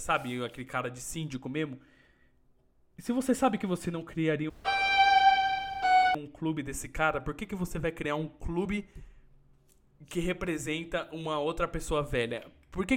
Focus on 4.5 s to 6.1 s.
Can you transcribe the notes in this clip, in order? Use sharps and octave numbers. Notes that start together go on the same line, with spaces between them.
G5
F#5